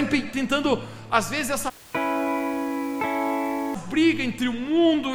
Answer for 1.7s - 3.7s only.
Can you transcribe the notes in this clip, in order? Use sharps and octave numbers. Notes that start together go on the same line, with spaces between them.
C#4 E4 B4
C#4 E4 A4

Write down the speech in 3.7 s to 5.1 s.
briga entre o mundo